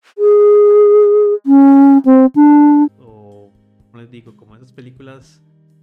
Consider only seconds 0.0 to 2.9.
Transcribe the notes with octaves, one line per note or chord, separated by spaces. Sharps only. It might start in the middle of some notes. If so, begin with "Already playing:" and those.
G#4
C#4
C4
D4